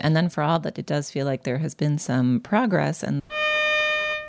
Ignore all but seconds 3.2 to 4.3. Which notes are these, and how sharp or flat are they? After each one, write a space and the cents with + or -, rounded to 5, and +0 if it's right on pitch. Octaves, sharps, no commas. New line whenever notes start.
D#5 -40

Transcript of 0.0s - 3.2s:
And then for all that it does feel like there has been some progress and